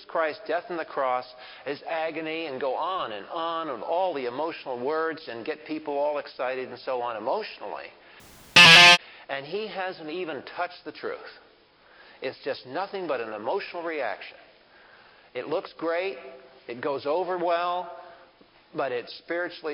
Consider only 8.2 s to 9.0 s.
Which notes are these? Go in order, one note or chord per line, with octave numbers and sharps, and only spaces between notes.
F3
E3
F3